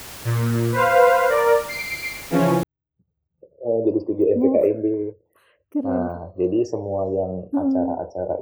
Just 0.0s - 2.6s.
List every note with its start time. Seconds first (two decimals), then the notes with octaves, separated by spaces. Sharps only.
0.25 A#2
0.73 B4 C5 F5
1.29 A#4 D5
1.68 C7 D7
2.30 C#3 E3 F3 C#4